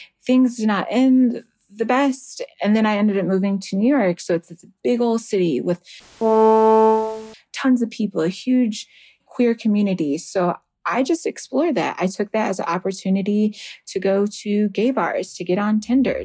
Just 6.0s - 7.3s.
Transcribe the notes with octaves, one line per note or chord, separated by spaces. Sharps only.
A3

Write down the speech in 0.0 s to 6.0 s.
Things did not end the best. And then I ended up moving to New York. So it's, a big old city with